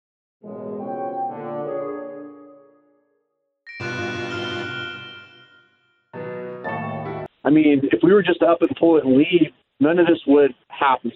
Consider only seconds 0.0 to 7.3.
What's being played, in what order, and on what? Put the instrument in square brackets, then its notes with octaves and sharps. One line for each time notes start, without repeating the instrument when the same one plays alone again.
[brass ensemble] A1 F#2 B2 G#3
C#2 B2 C4 C#5 F#5 G5
A#2 D3
D4 G#4 A#4 C#5
[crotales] A#6 D7
[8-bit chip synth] G2 B2 F4 [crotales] F#6 E7
[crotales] F6 G7
[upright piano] B2 F#3 B3
[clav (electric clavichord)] D#2 A2 A4 [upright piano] C#6 A6
[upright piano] G3 E4 F#4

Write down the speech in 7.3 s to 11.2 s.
I mean, if we were just up and pull it and leave, none of this would happen.